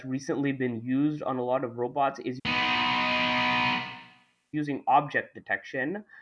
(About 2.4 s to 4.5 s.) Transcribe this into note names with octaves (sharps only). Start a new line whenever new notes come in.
B3 D#4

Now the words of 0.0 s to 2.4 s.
recently been used on a lot of robots is